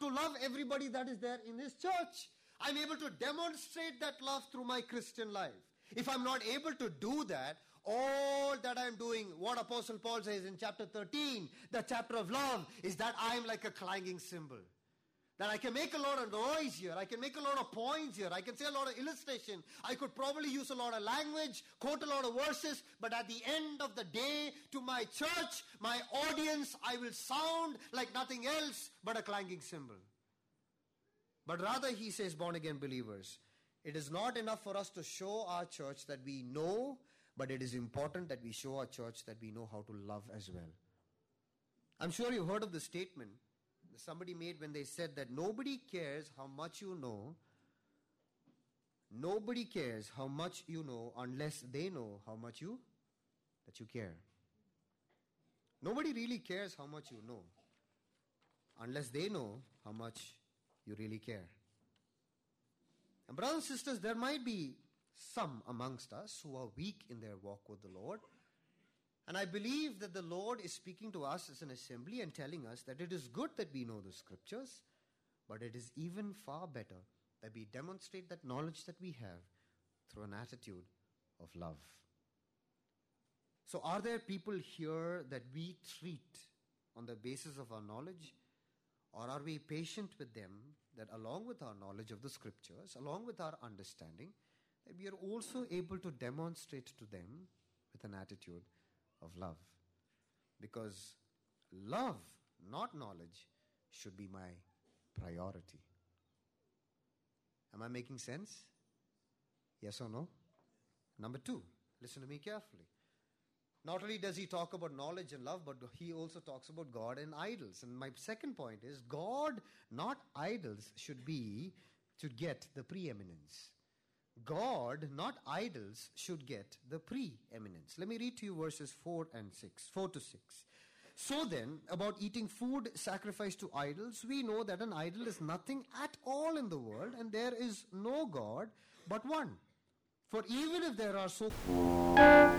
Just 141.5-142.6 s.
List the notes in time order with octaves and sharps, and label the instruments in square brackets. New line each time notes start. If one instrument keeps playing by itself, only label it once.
[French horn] F2
[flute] D4 [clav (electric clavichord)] G#5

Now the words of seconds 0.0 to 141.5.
to love everybody that is there in His church. I'm able to demonstrate that love through my Christian life. If I'm not able to do that, all that I'm doing, what Apostle Paul says in chapter 13, the chapter of love, is that I'm like a clanging cymbal. That I can make a lot of noise here. I can make a lot of points here. I can say a lot of illustration. I could probably use a lot of language, quote a lot of verses, but at the end of the day, to my church, my audience, I will sound like nothing else but a clanging cymbal. But rather, he says, born again believers, it is not enough for us to show our church that we know, but it is important that we show our church that we know how to love as well. I'm sure you've heard of the statement that somebody made when they said that nobody cares how much you know. Nobody cares how much you know unless they know how much you that you care. Nobody really cares how much you know unless they know how much you really care. And, brothers and sisters, there might be some amongst us who are weak in their walk with the Lord. And I believe that the Lord is speaking to us as an assembly and telling us that it is good that we know the scriptures, but it is even far better that we demonstrate that knowledge that we have through an attitude of love. So, are there people here that we treat on the basis of our knowledge? Or are we patient with them that along with our knowledge of the scriptures, along with our understanding, that we are also able to demonstrate to them with an attitude of love? Because love, not knowledge, should be my priority. Am I making sense? Yes or no? Number two, listen to me carefully. Not only does he talk about knowledge and love, but he also talks about God and idols. And my second point is God, not idols, should be, should get the preeminence. God, not idols, should get the preeminence. Let me read to you verses 4 and 6, 4 to 6. So then, about eating food sacrificed to idols, we know that an idol is nothing at all in the world, and there is no God but one. For even if there are so